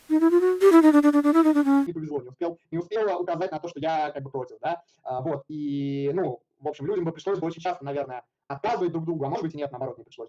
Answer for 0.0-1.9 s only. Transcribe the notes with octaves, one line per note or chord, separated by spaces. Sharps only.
D#4
E4
F4
F#4
G4
E4
D#4
D4
D4
D4
D4
E4
D#4
D4
C#4